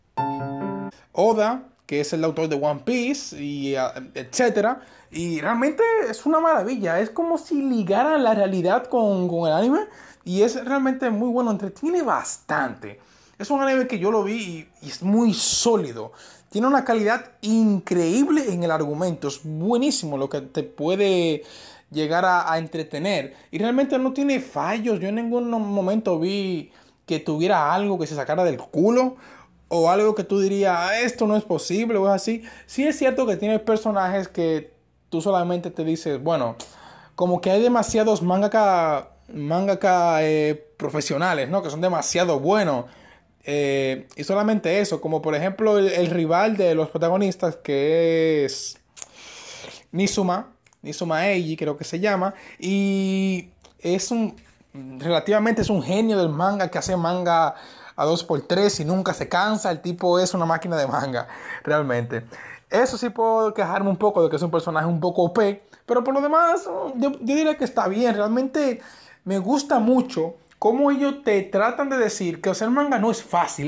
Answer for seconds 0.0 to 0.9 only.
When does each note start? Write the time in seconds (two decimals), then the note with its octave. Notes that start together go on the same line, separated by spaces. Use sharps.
0.17 C#3 A5
0.39 C#3
0.61 G3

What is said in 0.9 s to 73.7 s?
Oda, que es el autor de One Piece y ah, etcétera. Y realmente es una maravilla. Es como si ligara la realidad con, con el anime. Y es realmente muy bueno, entretiene bastante. Es un anime que yo lo vi y, es muy sólido. Tiene una calidad increíble en el argumento. Es buenísimo lo que te puede llegar a, entretener. Y realmente no tiene fallos. Yo en ningún momento vi que tuviera algo que se sacara del culo. O algo que tú dirías, ah, esto no es posible o así. Sí es cierto que tiene personajes que tú solamente te dices, bueno, como que hay demasiados mangaka mangaka eh, profesionales, ¿no? Que son demasiado buenos. Eh, y solamente eso, como por ejemplo el, rival de los protagonistas, que es Nizuma, Nizuma Eiji, creo que se llama. Y es un, relativamente es un genio del manga que hace manga a 2x3 y nunca se cansa. El tipo es una máquina de manga, realmente. Eso sí puedo quejarme un poco de que es un personaje un poco OP, pero por lo demás yo diría que está bien. Realmente me gusta mucho cómo ellos te tratan de decir que hacer manga no es fácil,